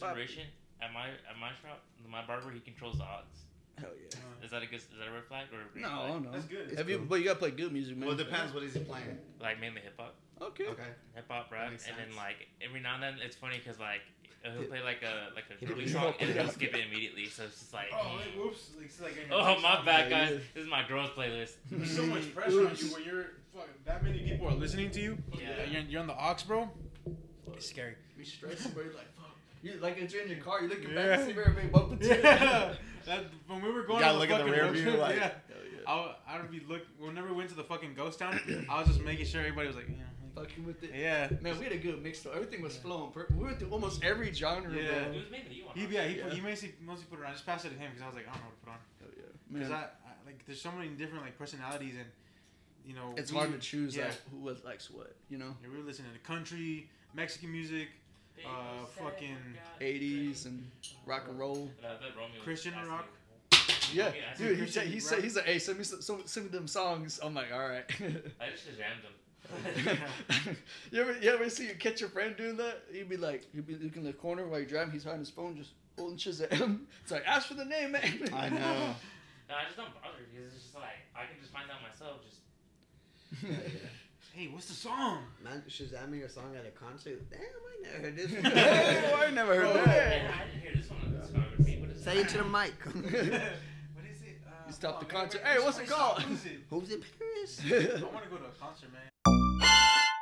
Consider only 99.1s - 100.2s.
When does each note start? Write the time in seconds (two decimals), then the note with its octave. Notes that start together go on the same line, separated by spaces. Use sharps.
99.25 B1 D6
99.62 A5 C6 F6 F#6